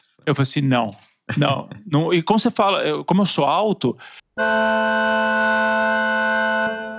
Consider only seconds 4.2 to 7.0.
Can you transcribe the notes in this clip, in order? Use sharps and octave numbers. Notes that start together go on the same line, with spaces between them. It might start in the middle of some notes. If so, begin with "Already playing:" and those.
A3 C5 F#6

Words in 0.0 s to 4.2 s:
Eu falei assim, não, não, não. E como você fala, eu- como eu sou alto,